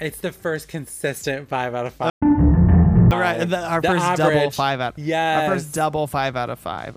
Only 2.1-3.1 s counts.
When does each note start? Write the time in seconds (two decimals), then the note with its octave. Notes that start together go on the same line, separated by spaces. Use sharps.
2.22 D4
2.37 D1 C#2 D#3 E3
2.52 G#1 E2 F3
2.69 D#3 F3 G3
2.84 G1 G#2
2.95 A#1 G#2 B2 F3